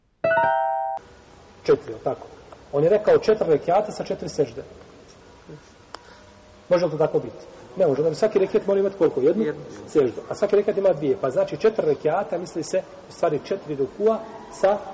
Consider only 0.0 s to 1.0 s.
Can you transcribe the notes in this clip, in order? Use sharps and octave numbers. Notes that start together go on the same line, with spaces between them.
E5
F#6
A#5
G5